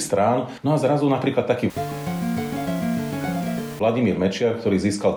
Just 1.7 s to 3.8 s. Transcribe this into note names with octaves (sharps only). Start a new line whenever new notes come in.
D3 F5
C#4
F3 F#5
A#3
D3 F#5
C#4 F5
F3 E5
A#3
D3
C#4
F3 F#5
F5
A#3 E5
D3 D#5